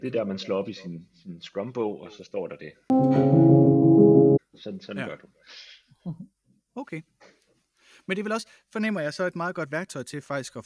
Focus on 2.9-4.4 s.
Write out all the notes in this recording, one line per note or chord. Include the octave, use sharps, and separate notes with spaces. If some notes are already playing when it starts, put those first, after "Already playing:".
Already playing: C4
C#3
C#3
E3
C#3
C#3
E3
G#3
C#3